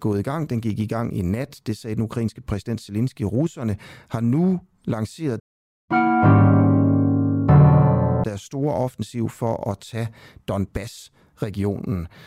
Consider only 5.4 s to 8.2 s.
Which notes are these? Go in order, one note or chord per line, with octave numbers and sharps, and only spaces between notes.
A#3 E4 F#5 F6 C#7 D7
G#2 D#3 G3 C4 C#4 G4
F2 B2 D3 F#3 A5 E6